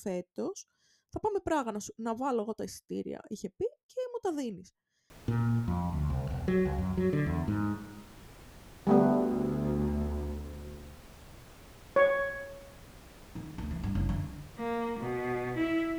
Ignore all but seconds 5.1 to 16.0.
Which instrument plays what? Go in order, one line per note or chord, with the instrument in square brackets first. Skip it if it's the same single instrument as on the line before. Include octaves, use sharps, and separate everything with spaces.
[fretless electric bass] A#2
F2
D2
C2
E1
F#3
C#2
F#2
F#3
D3
E2
G#2
[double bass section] D2 [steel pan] G3 A3 B3
[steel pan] C#5
[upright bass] D#3
D2
E3
G2
F#1
D3
[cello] A#3
B2
E4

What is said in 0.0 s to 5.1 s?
φέτος, θα πάμε πράγμα να, να βάλω εγώ τα εισιτήρια, είχε πει, και μου τα δίνεις.